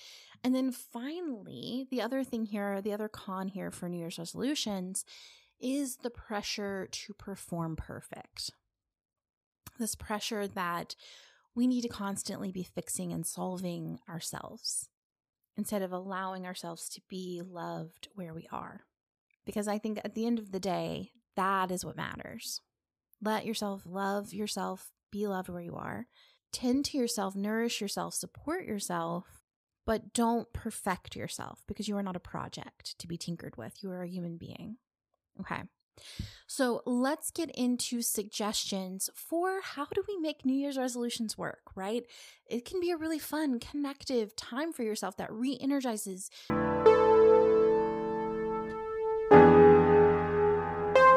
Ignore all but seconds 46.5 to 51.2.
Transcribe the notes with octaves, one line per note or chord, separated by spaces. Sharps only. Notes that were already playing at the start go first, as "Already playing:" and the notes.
Already playing: F2 D3 A3 E4 B4
A4
F2 E3 B3 D4 G#4
C5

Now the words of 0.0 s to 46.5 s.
And then finally, the other thing here, the other con here for New Year's resolutions is the pressure to perform perfect. This pressure that we need to constantly be fixing and solving ourselves instead of allowing ourselves to be loved where we are. Because I think at the end of the day, that is what matters. Let yourself love yourself, be loved where you are. Tend to yourself, nourish yourself, support yourself, but don't perfect yourself because you are not a project to be tinkered with. You are a human being. Okay. So let's get into suggestions for how do we make New Year's resolutions work, right? It can be a really fun, connective time for yourself that re energizes